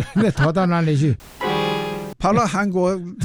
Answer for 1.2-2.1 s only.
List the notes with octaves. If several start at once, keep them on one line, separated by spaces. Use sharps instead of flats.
D#3 F3 G3 F#4 G#4 C5 B5